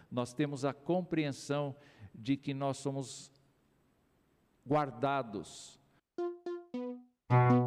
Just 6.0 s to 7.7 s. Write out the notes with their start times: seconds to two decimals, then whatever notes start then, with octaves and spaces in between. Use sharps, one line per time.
6.18 F4
6.46 F4
6.74 B3
7.30 B2 B3
7.50 B3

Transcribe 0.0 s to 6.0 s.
nós temos a compreensão de que nós somos guardados,